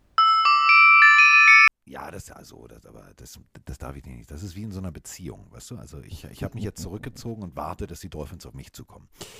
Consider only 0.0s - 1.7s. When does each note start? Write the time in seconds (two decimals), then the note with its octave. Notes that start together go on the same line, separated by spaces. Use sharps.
0.18 E6
0.45 D6
0.69 D7
1.02 A6
1.19 D#7
1.33 D#7
1.48 C#7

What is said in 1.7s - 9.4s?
Ja, das ist also, das, aber das, das darf ich nicht. Das ist wie in so einer Beziehung, weißt du? Also ich, ich habe mich jetzt zurückgezogen und warte, dass die Dolphins auf mich zukommen.